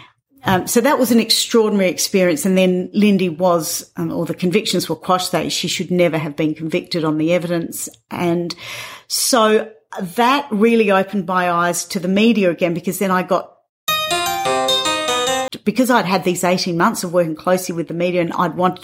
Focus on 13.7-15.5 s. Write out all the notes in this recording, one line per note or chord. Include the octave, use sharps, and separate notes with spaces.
D#5
F4
G5
C3
C5
D#4
B3
C4